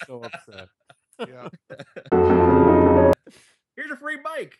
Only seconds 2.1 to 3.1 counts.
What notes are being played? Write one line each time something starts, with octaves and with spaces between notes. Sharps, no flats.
F2 F#4
F2
F4
C#3
F2 D#4
F2
C#4